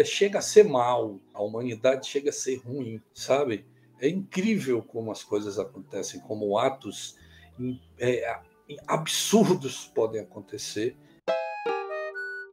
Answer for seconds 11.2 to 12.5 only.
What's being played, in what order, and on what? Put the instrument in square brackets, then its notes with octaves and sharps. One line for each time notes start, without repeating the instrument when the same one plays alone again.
[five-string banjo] C5 E5 [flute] G#5
[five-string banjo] G4 A#4
[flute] D#5
F#6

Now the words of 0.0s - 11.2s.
é, é, chega a ser mal, a humanidade chega a ser ruim, sabe? É incrível como as coisas acontecem, como atos é, absurdos podem acontecer,